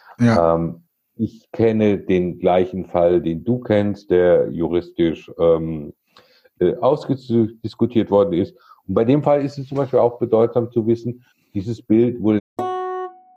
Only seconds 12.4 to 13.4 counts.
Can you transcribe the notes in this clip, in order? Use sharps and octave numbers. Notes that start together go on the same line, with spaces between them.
F#4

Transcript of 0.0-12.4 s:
Ja. Ähm, ich kenne den gleichen Fall, den du kennst, der juristisch ähm, äh, ausdiskutiert worden ist. Und bei dem Fall ist es zum Beispiel auch bedeutsam zu wissen, dieses Bild wurde